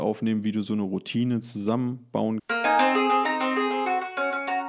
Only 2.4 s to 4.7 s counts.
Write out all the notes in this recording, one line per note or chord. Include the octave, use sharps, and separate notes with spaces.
A#3
D#4 G#5
C4
G#4
C4
D#4 A#5
C4
G#4
C4
F#4
F#4
C#4
C#4
F#4 A#5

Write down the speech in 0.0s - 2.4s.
aufnehmen, wie du so eine Routine zusammenbauen